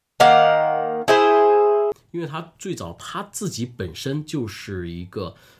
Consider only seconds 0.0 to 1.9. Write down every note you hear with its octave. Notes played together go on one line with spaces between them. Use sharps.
D#3 A#3 F5 F#5
E4 G#4 C5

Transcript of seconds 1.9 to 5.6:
因为他最早他自己本身就是一个，